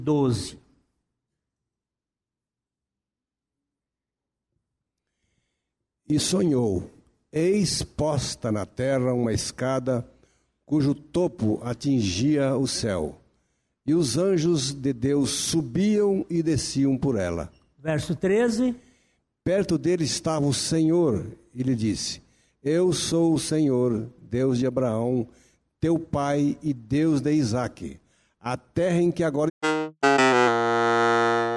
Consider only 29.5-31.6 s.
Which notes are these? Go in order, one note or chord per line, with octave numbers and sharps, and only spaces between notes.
D#3
C#3
C3
B2
A#2